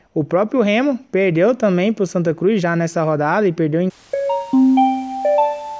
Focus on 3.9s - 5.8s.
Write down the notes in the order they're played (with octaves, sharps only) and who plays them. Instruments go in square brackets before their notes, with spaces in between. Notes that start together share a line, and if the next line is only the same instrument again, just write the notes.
[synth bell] C#5
A#5
C4
G5
D5
A5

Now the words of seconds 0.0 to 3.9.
O próprio Remo perdeu também para o Santa Cruz já nessa rodada e perdeu em